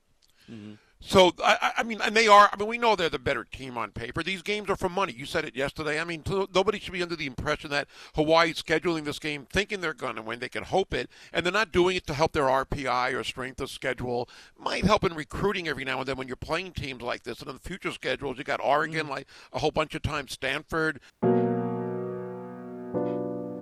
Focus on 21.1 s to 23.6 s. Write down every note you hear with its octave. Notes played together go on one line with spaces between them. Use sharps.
B2 F#3 A#3
B2 F#3 B3 D4 F4